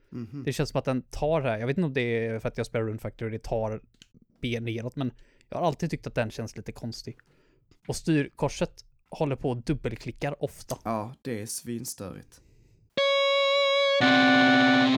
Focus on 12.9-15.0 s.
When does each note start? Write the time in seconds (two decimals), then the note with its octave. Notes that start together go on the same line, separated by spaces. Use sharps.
12.98 C#5
14.01 B2 C4 D5 F#5